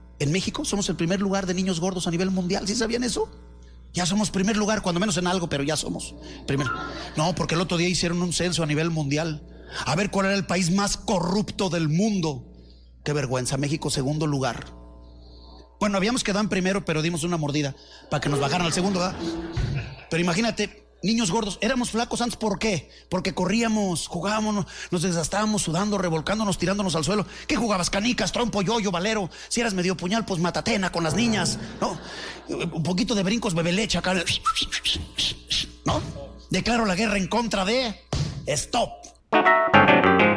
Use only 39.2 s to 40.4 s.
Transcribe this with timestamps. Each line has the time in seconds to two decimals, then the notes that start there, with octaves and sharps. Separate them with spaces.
39.33 A3 D#4 F#4
39.45 F#4 E5 A#5
39.74 G1 G#2 C#4 A4 G5
39.88 A2 C3 F#3 D4
40.04 F#2 G4
40.19 G#2 F3 G#3